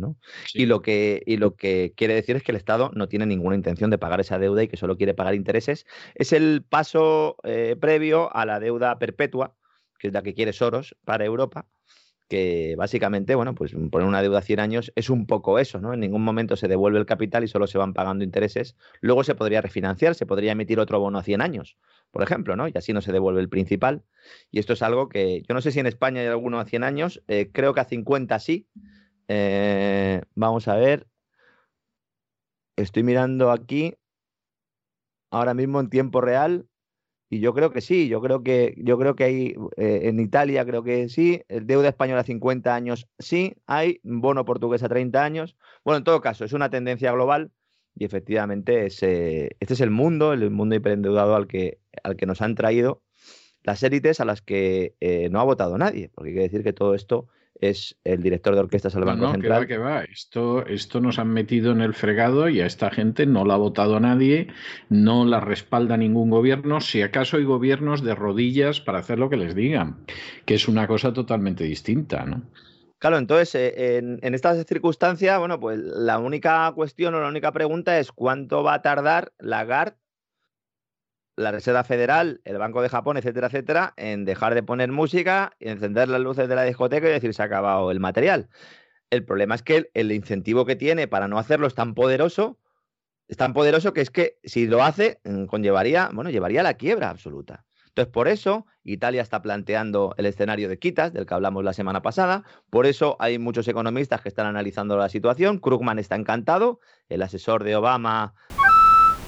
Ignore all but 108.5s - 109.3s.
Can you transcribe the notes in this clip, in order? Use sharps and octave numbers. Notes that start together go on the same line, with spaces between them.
C#6
G5
E6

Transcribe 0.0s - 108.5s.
¿no? Y, lo que, y lo que quiere decir es que el Estado no tiene ninguna intención de pagar esa deuda y que solo quiere pagar intereses. Es el paso previo a la deuda perpetua, que es la que quiere Soros para Europa que básicamente, bueno, pues poner una deuda a 100 años es un poco eso, ¿no? En ningún momento se devuelve el capital y solo se van pagando intereses. Luego se podría refinanciar, se podría emitir otro bono a 100 años, por ejemplo, ¿no? Y así no se devuelve el principal. Y esto es algo que yo no sé si en España hay alguno a 100 años, eh, creo que a 50 sí. Eh, vamos a ver. Estoy mirando aquí, ahora mismo en tiempo real, y yo creo que sí, yo creo que, yo creo que hay, eh, en Italia creo que sí, el deuda española a 50 años sí, hay bono portugués a 30 años. Bueno, en todo caso, es una tendencia global y efectivamente este es el mundo, el mundo hiperendeudado al que, al que nos han traído las élites a las que eh, no ha votado nadie, porque hay que decir que todo esto es el director de orquestas del Banco no, Central. Que va, que va. Esto, esto nos han metido en el fregado y a esta gente no la ha votado nadie, no la respalda ningún gobierno, si acaso hay gobiernos de rodillas para hacer lo que les digan, que es una cosa totalmente distinta, ¿no? Claro, entonces, eh, en, en, estas circunstancias, bueno, pues la única cuestión o la única pregunta es cuánto va a tardar Lagarde la Reserva Federal, el Banco de Japón, etcétera, etcétera, en dejar de poner música encender las luces de la discoteca y decir se ha acabado el material. El problema es que el, el, incentivo que tiene para no hacerlo es tan poderoso, es tan poderoso que es que si lo hace, mm, conllevaría, bueno, llevaría a la quiebra absoluta. Entonces, por eso Italia está planteando el escenario de quitas, del que hablamos la semana pasada. Por eso hay muchos economistas que están analizando la situación. Krugman está encantado. El asesor de Obama